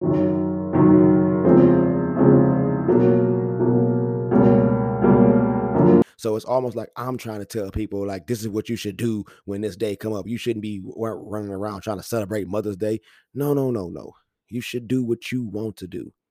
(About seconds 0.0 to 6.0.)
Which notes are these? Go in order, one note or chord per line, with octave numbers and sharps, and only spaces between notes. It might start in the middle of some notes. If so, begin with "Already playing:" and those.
F#2 D#3 F#3
F#2 D#3 F#3
E2 C#3 F3 G#3 C4
E2 C#3 F3 G#3 C4
B2 F#3 A#3
B2 F#3 A#3
C#2 B2 G3 A#3 C#4
C#2 B2 G3 A#3 C#4
F#2 D3 F3 A#3